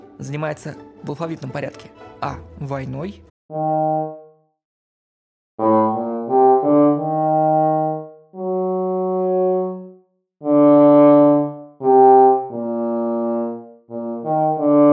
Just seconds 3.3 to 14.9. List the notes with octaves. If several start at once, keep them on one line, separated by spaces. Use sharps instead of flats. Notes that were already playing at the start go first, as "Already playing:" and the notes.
D#3
A2
A#2
C3
D3
D#3
F#3
D3
C3
A#2
A#2
D#3
D3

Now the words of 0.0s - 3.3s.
занимается в алфавитном порядке. А. Войной.